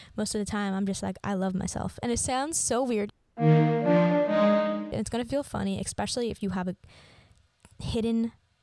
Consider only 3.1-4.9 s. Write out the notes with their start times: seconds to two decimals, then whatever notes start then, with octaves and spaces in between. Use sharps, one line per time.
3.39 D#3 A#3
3.82 F3 D4
4.26 G#3 D#4